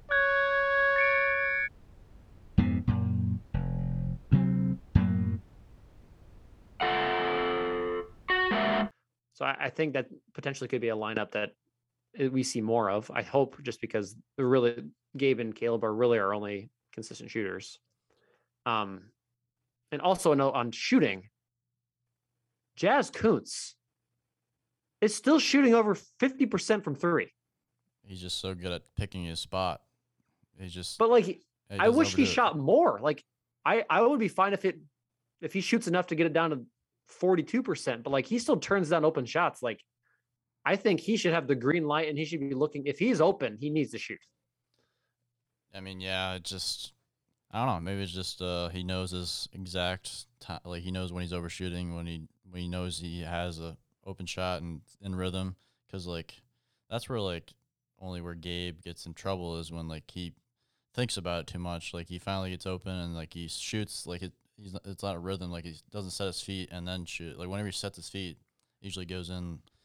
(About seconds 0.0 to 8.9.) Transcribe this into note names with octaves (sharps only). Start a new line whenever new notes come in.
C#5 F#6 G#6
A6 C#7 D7
F2 G#2 C3 B3
F#2 A#2
F1
D2 C3 F#3 C4
F#2 A2 F#3 A#3
F4 A4 F#5
F#4
G#3 A#3 F#4 A#4 E5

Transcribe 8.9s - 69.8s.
so I, I think that potentially could be a lineup that we see more of. I hope just because really Gabe and Caleb are really our only consistent shooters. Um, and also note on shooting. Jaz Kunc is still shooting over 50% from three. He's just so good at picking his spot. He's just But like I wish he shot more. Like I I would be fine if it if he shoots enough to get it down to 42%, but like he still turns down open shots. Like I think he should have the green light and he should be looking if he's open, he needs to shoot. I mean, yeah, it just I don't know. Maybe it's just uh, he knows his exact time. Like he knows when he's overshooting, when he when he knows he has a open shot and in rhythm. Because like that's where like only where Gabe gets in trouble is when like he thinks about it too much. Like he finally gets open and like he shoots like it. He's it's not a rhythm. Like he doesn't set his feet and then shoot. Like whenever he sets his feet, usually goes in